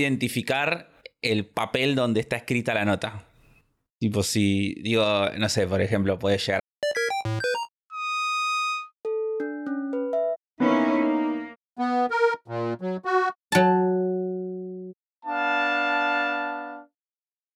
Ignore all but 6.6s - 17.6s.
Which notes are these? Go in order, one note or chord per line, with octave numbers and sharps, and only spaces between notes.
D5
A#4 G#6 B6
G5
A2
B4 G6
A#5
D#6
A4
D4
C#4
B4
E5
A#3 B3 C#4 D#4 E4
A#3
B3
A#4
A#2
F#3
F#4
F#3 A5
B3 D4 F5 A5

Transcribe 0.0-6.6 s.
identificar el papel donde está escrita la nota. Tipo, si digo, no sé, por ejemplo, puede llegar